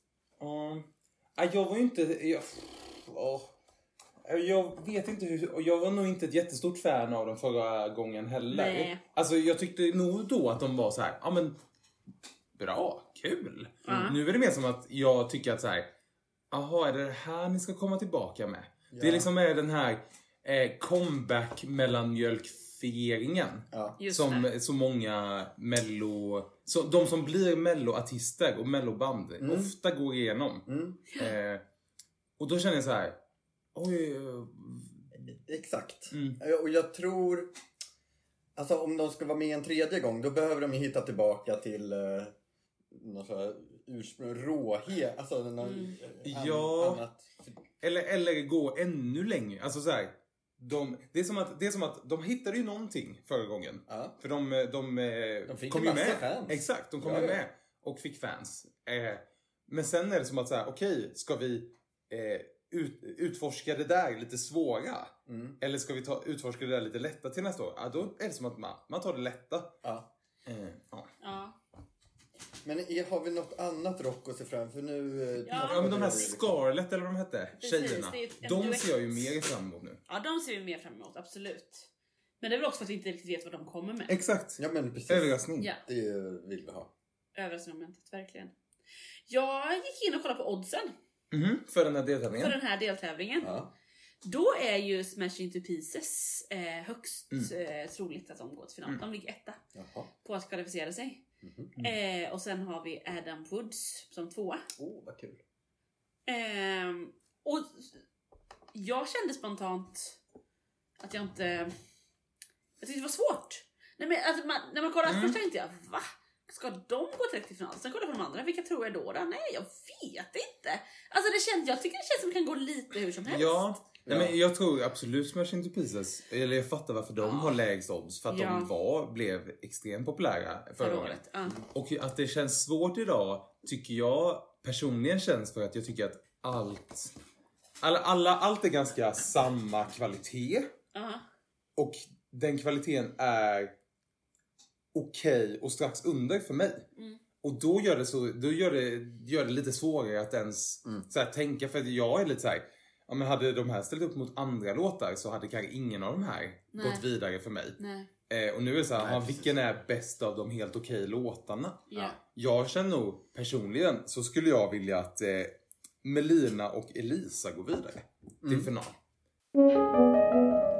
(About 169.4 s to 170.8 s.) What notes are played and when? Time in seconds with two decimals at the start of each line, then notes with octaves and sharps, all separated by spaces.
169.56 C#4
169.75 G#4
169.94 B3 D5
170.14 D#5
170.32 B3 E5
170.51 D#5
170.62 D5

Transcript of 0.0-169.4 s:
Ja. Nej, jag var ju inte... Jag, Åh. jag vet inte hur... Jag var nog inte ett jättestort fan av dem förra gången heller. Nej. Alltså jag tyckte nog då att de var så här, ja men... Bra, kul. Ja. Nu är det mer som att jag tycker att så här. Jaha, är det det här ni ska komma tillbaka med? Det är Ja. liksom är den här eh, comeback mellanmjölkfieringen. Ja. Som det. så många mello... Så de som blir melloartister och melloband ofta går igenom. Mm. Eh, och då känner jag så här. Oj, Exakt. Mm. Eh, Och jag tror... Alltså om de ska vara med en tredje gång då behöver de ju hitta tillbaka till eh, någon sån här ursprung, råhet. Alltså någon, Mm. eh, an, Ja. annat. eller, eller gå ännu längre. Alltså så här. De, det, är som att, det är som att de hittade ju någonting förra gången. Ja. För de, de, De fick kom ju med. fans. Exakt, de kom Ja, ju ja. med. Och fick fans. Eh, men sen är det som att säga, okej, ska vi eh, ut, utforska det där lite svåra? Mm. Eller ska vi ta, utforska det där lite lätta till nästa år? Ja, då är det som att man, man tar det lätta. Ja. Eh, ja. Men är, har vi något annat rock att se fram för nu? eh, Ja. Ja men de här Scarlett eller vad de hette, Precis, tjejerna. ett- De ser jag ju mer fram emot nu. ja, de ser vi mer fram emot, absolut. Men det är väl också för att vi inte riktigt vet vad de kommer med. Exakt. Ja men precis. Överraskning. Ja, Det vill vi ha. överraskningsmomentet, verkligen. Jag gick in och kollade på oddsen Mhm, för den här för deltävlingen. den här deltävlingen. Ja. Då är ju Smash Into Pieces eh, högst Mm. eh, troligt att de går till final. De ligger etta Jaha. på att kvalificera sig. Mhm. Eh, och sen har vi Adam Woods som tvåa. Åh, vad kul. Ehm, och jag kände spontant att jag inte... Jag tyckte det var svårt. Nej, men, alltså, man, när man kollar Mm. först tänkte jag va? Ska de gå direkt till final? Sen kollade jag på de andra, vilka tror jag då? då? Nej, jag vet inte. Alltså det känns, jag tycker det känns som det kan gå lite hur som helst. Ja, Nej, Ja. men jag tror absolut Smash Into Pieces, eller jag fattar varför de har lägst odds. För att Ja. de var, blev extremt populära förra, året. året. Ja. Och att det känns svårt idag tycker jag personligen känns för att jag tycker att allt, alla, alla, allt är ganska samma kvalitet. Ja. Och den kvaliteten är okej och strax under för mig. Och då gör det, så, då gör det, gör det lite svårare att ens så här, tänka. För att jag är lite så här, ja, men hade de här ställt upp mot andra låtar så hade kanske ingen av de här Nej. gått vidare för mig. Nej. Eh, och nu är det så här, Nej, vilken är bäst av de helt okej låtarna? Ja. Jag känner nog personligen så skulle jag vilja att eh, Melina och Elisa går vidare till final.